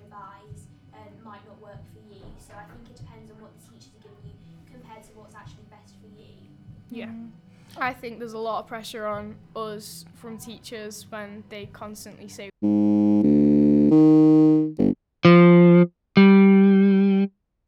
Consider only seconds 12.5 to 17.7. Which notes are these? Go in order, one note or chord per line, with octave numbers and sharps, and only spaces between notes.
G#2
D2
D#3
G1
F3
G3